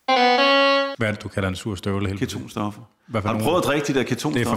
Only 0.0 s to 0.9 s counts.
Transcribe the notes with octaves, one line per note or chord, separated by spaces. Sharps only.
C4
B3
C#4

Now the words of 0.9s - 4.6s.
Hvad er det, du kalder en sur støvle? Helt Ketonstoffer. Hvad for Har du prøvet at drikke de der Det er ketonstoffer?